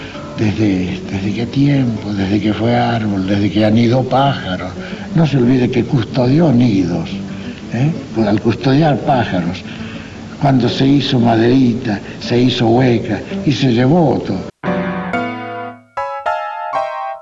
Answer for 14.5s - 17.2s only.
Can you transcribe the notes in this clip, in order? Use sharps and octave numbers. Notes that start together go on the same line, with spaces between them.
C#2 G2 F3 F#3 B3 D5
A2 B3 F5 F6 C#7
C#5 G#5 B5 E6
D#5 F5 G#5 A5 E6 F6
D#5 E5 G5 A#5 C6 C#6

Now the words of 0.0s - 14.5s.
desde, desde qué tiempo, desde que fue árbol, desde que anidó pájaros. No se olvide que custodió nidos, ¿eh? Al custodiar pájaros, cuando se hizo maderita, se hizo hueca y se llevó